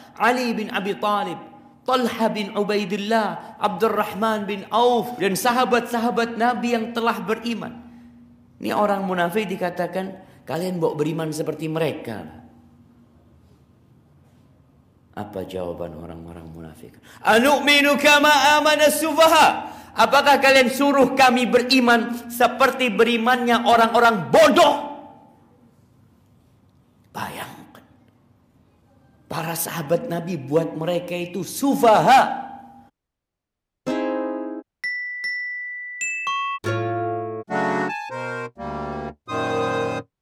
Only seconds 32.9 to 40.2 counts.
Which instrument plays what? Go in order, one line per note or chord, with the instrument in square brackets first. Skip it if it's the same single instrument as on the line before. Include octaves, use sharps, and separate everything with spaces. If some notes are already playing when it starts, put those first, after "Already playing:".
[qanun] C4 D#4 E4 G#4
[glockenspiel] B6
B6
E7
C#6
[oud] A2 F4 C#5
[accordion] C#3 F#3 A3 D4 F#4
G#5 A5
B2 A#4 C5
D2 G3 A#3
F#2 A#2 D#3 C5 D#6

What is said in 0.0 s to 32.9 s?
Ali bin Abi Talib, Talha bin Ubaidillah, Abdurrahman bin Auf dan sahabat-sahabat Nabi yang telah beriman. Ini orang munafik dikatakan kalian bawa beriman seperti mereka. Apa jawaban orang-orang munafik? Anu'minu kama amana sufaha. Apakah kalian suruh kami beriman seperti berimannya orang-orang bodoh? Bayangkan. Para sahabat Nabi buat mereka itu sufaha.